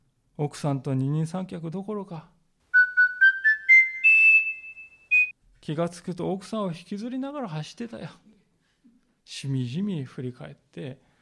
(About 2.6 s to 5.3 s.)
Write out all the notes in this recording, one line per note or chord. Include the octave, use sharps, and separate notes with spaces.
F#6
F#6
G6
A6
C7
E7
D#7